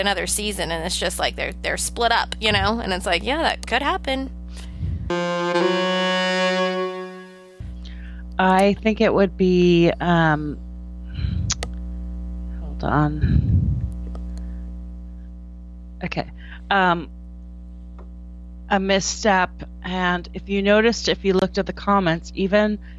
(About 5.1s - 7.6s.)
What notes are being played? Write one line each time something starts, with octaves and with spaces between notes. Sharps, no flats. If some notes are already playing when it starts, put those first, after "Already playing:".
Already playing: F3
F3
F#3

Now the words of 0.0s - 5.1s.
another season?" And it's just like they're they're split up, you know. And it's like, yeah, that could happen.